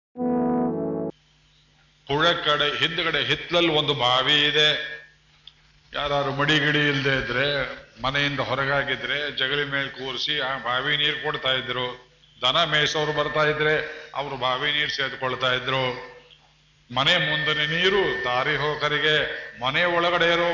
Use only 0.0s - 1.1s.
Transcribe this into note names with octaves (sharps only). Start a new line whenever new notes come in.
F#2 E3 A3 B3
C#4